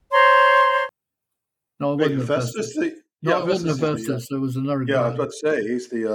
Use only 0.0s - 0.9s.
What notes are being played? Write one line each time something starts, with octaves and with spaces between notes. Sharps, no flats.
C5 C#5 A#5 C6